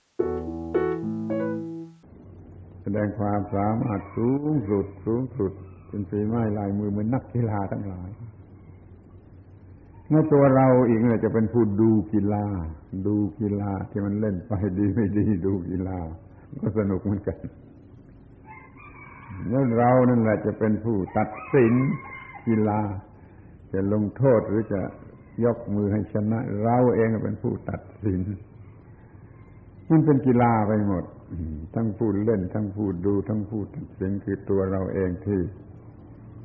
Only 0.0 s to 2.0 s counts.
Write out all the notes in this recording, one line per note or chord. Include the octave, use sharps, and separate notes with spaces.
E2 F#4 A4
E3
E3 F#4 A4
A2
E3 C#5
B4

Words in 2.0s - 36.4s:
แสดงความสามารถสูงสุดสูงสุดเป็นฝีไม้ลายมือเหมือนนักกีฬาทั้งหลายในตัวเราอีกเนี่ยจะเป็นผู้ดูกีฬาดูกีฬาที่มันเล่นไปดีไม่ดีดูกีฬาก็สนุกเหมือนกันแล้วเรานั่นแหละจะเป็นผู้ตัดสินกีฬาจะลงโทษหรือจะยกมือให้ชนะ เราเองเป็นผู้ตัดสินมันเป็นกีฬาไปหมดทั้งพูดเล่น ทั้งพูดดู ทั้งพูดตัดสินคือตัวเราเองที่